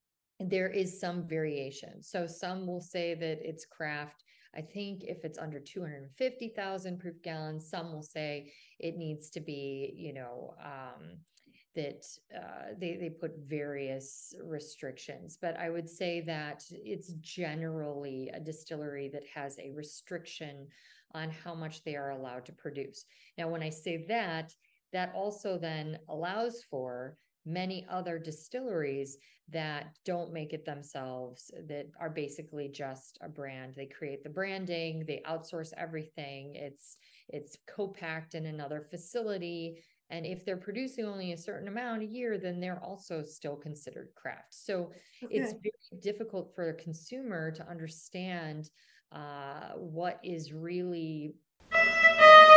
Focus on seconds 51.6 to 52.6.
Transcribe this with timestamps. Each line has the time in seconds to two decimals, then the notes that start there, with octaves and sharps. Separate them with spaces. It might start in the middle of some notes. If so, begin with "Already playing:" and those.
51.73 E5
52.20 D#5